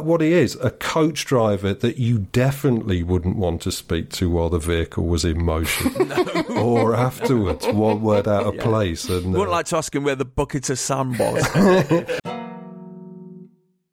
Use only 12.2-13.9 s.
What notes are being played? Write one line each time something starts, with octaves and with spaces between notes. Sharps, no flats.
E3 F#3 A#3 B4 F5 F#5